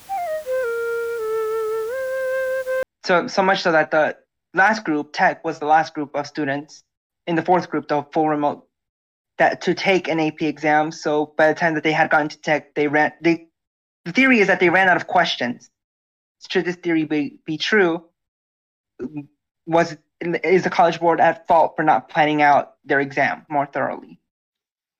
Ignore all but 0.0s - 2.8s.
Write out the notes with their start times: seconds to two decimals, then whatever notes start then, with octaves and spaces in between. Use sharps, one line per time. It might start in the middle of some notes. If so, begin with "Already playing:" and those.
0.09 G5
0.18 F5
0.27 D#5
0.46 C5
0.64 A#4
1.18 A4
1.93 C5
2.65 C5